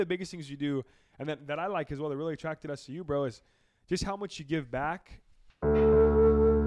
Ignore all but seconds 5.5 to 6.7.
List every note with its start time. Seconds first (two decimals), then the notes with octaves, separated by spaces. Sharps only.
5.62 D2 A4
5.92 D2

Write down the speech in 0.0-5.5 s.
the biggest things you do, and that, that I like as well, that really attracted us to you, bro, is just how much you give back